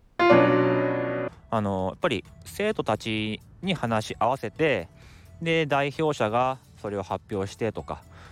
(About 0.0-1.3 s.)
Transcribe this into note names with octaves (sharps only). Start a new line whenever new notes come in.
F4
B2 F#3 C#4 D4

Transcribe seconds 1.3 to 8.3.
あのやっぱり生徒たちに話し合わせてで代表者がそれを発表してとか